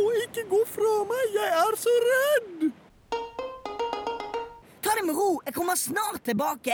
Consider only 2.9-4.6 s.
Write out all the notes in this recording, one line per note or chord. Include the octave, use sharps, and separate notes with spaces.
A#4
C5
G#4
A#4
G#4
A#4
G#4
A#4